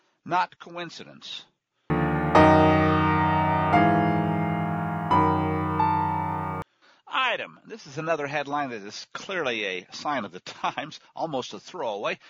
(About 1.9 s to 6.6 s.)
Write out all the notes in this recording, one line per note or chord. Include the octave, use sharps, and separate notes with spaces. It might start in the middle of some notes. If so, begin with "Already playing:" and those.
Already playing: D#2 D3 F3
F#2 D#3 D#5
G#2 E3 F5
F#2 D#3 B5
A5